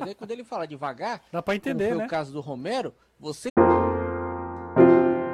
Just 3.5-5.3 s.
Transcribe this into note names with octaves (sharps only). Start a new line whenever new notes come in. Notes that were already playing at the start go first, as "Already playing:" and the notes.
F2 F3 A#3 F4
C3 F3 C4 F4